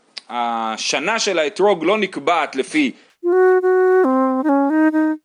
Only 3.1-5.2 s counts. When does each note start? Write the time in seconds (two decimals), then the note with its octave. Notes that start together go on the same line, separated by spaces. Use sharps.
3.23 F4
3.33 F#4
3.62 F#4
4.04 C4
4.44 D#4
4.49 C#4
4.70 D#4
4.92 D#4